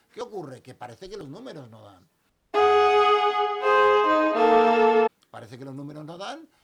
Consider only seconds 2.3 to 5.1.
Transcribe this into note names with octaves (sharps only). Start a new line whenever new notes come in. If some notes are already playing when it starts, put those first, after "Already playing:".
G#4 F#5
G#4 C5
D#4
A#3 A4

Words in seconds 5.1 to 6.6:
Parece que los números no dan